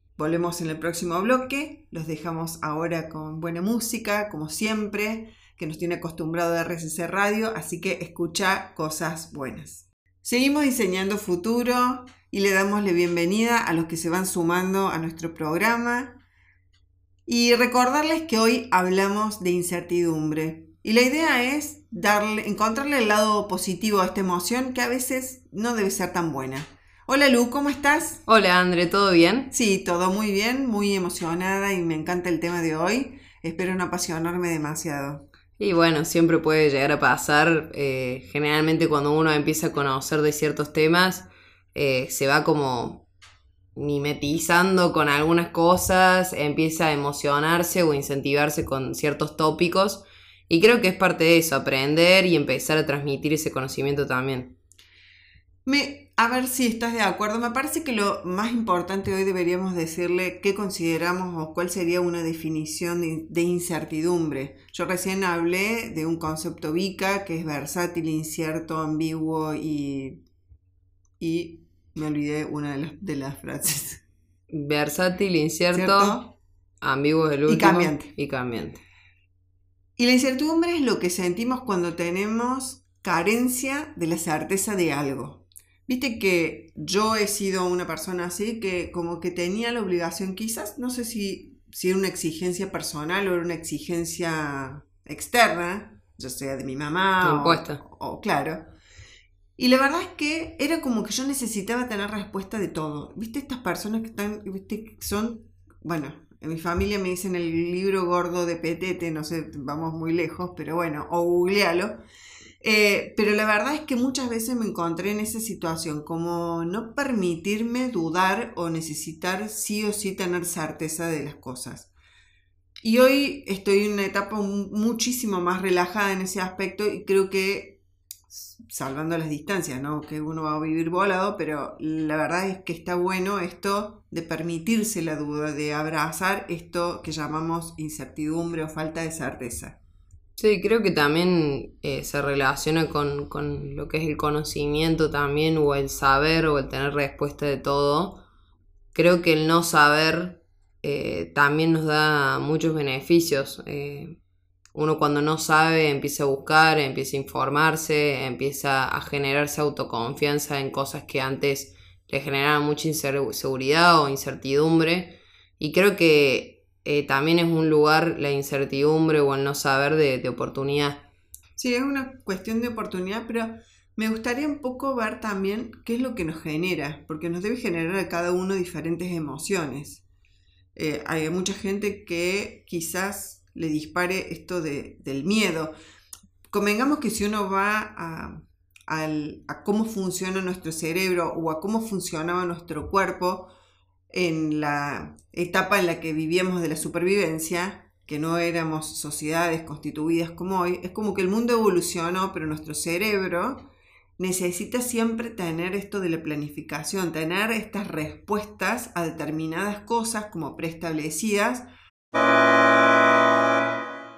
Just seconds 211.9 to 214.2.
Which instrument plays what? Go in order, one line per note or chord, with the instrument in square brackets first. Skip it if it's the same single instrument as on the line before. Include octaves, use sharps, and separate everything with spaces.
[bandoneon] A#2 C#4 E4 B4 D#5 D6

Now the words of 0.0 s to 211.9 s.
Volvemos en el próximo bloque, los dejamos ahora con buena música, como siempre, que nos tiene acostumbrado a RCC Radio, así que escucha cosas buenas. Seguimos diseñando futuro y le damos la bienvenida a los que se van sumando a nuestro programa y recordarles que hoy hablamos de incertidumbre. Y la idea es darle, encontrarle el lado positivo a esta emoción que a veces no debe ser tan buena. Hola Lu, ¿cómo estás? Hola André, ¿todo bien? Sí, todo muy bien, muy emocionada y me encanta el tema de hoy. Espero no apasionarme demasiado. Y bueno, siempre puede llegar a pasar. eh, generalmente cuando uno empieza a conocer de ciertos temas, eh, se va como mimetizando con algunas cosas, empieza a emocionarse o incentivarse con ciertos tópicos. Y creo que es parte de eso, aprender y empezar a transmitir ese conocimiento también. Me, a ver si estás de acuerdo. Me parece que lo más importante hoy deberíamos decirle qué consideramos o cuál sería una definición de, de incertidumbre. Yo recién hablé de un concepto VICA que es versátil, incierto, ambiguo y, y me olvidé una de las, de las frases. Versátil, incierto, ¿Cierto? ambiguo es el Y cambiante. Y cambiante. Y la incertidumbre es lo que sentimos cuando tenemos carencia de la certeza de algo. Viste que yo he sido una persona así que como que tenía la obligación, quizás, no sé si, si era una exigencia personal o era una exigencia externa, ya sea de mi mamá o, o- claro. Y la verdad es que era como que yo necesitaba tener respuesta de todo. ¿Viste estas personas que están, viste, que son, bueno, en mi familia me dicen el libro gordo de Petete, no sé, vamos muy lejos, pero bueno, o googlealo. Eh, pero la verdad es que muchas veces me encontré en esa situación, como no permitirme dudar o necesitar sí o sí tener certeza de las cosas. Y hoy estoy en una etapa mu- muchísimo más relajada en ese aspecto y creo que, salvando las distancias, ¿no? Que uno va a vivir volado, pero la verdad es que está bueno esto de permitirse la duda, de abrazar esto que llamamos incertidumbre o falta de certeza. Sí, creo que también eh, se relaciona con, con lo que es el conocimiento también, o el saber, o el tener respuesta de todo. Creo que el no saber eh, también nos da muchos beneficios. Eh, uno cuando no sabe empieza a buscar, empieza a informarse, empieza a generarse autoconfianza en cosas que antes le generaban mucha inseguridad o incertidumbre. Y creo que eh, también es un lugar la incertidumbre o el no saber de, oportunidad. Sí, es una cuestión de oportunidad, pero me gustaría un poco ver también qué es lo que nos genera, porque nos debe generar a cada uno diferentes emociones. Eh, hay mucha gente que quizás le dispare esto de- del miedo. Convengamos que si uno va a cómo funciona nuestro cerebro o a cómo funcionaba nuestro cuerpo en la etapa en la que vivíamos de la supervivencia, que no éramos sociedades constituidas como hoy, es como que el mundo evolucionó, pero nuestro cerebro necesita siempre tener esto de la planificación, tener estas respuestas a determinadas cosas como preestablecidas